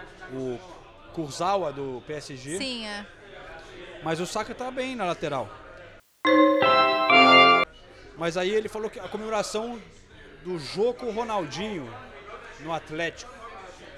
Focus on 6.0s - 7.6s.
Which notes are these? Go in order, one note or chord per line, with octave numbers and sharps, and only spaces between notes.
D#4 C5 C#5
G4 E5 C6 E6
F2 C3 F5 D6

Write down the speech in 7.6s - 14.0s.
Mas aí ele falou que a comemoração do jogo Ronaldinho no Atlético.